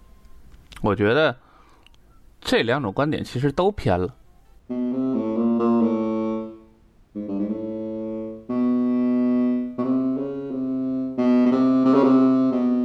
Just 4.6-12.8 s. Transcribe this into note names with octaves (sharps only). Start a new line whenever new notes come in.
B2
C3
A2
A#2
A#2
A2
G#2
G2
G#2
A2
B2
B2
C3
C#3
C3
B2
B2
C3
C3
C#3
C3
B2